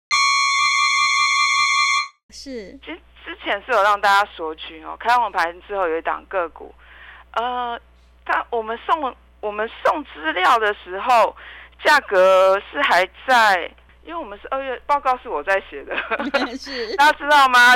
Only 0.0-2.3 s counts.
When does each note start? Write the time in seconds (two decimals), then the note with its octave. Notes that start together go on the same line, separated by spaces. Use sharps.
0.11 C#6 D6 C7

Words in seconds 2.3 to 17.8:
是，其实之前是有让大家索取哦，开红盘之后有一档个股，呃，他我们送我们送资料的时候价格是还在。因为我们是二月报告是我在写的，是 大家知道吗？